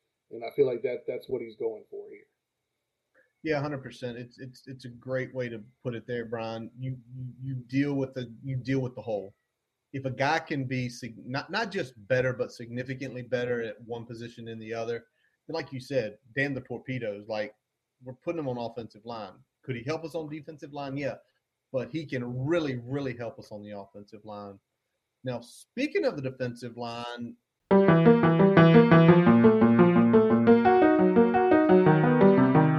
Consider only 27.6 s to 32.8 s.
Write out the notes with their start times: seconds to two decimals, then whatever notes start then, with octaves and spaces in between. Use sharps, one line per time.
27.71 G3
27.88 E3
28.06 A#3
28.23 E3
28.39 G3
28.57 E3
28.74 A#3
28.91 E3
29.08 F3
29.26 A#2
29.44 A3
29.61 A#2
29.79 F3
29.96 A#2
30.13 A3
30.30 A#2
30.47 A#3
30.65 F#4
30.82 D#4
30.99 F#3
31.16 A#3
31.34 F#4
31.51 D#4
31.69 F#3
31.86 D#3
32.03 B3
32.21 G3
32.37 C3
32.55 D#3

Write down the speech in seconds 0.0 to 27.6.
And I feel like that that's what he's going for here. Yeah, hundred percent. It's it's it's a great way to put it there, Brian. You you deal with the you deal with the hole. If a guy can be not not just better, but significantly better at one position than the other, then like you said, damn the torpedoes. Like we're putting him on offensive line. Could he help us on defensive line? Yeah, but he can really really help us on the offensive line. Now, speaking of the defensive line,